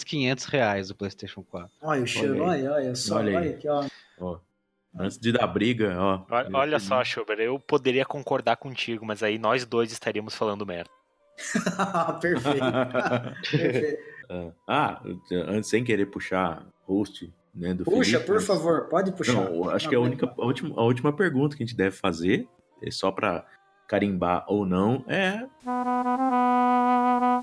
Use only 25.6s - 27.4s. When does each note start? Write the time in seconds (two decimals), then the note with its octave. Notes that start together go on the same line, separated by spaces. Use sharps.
25.65 B3
25.85 B3
26.04 B3
26.17 C4
26.30 B3
27.20 B3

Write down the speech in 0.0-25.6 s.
500 reais o PlayStation 4. Olha o Chuber, Olha olha, olha só, Olha olha, aqui, ó. Ó, antes de dar briga, ó. Olha, olha só, Schubert, eu poderia concordar contigo, mas aí nós dois estaríamos falando merda. Perfeito. Perfeito. Ah, antes sem querer puxar host, né, do Puxa, Felipe, por mas- favor, pode puxar. Não, acho que a única, a última, a última pergunta que a gente deve fazer, é só pra carimbar ou não, é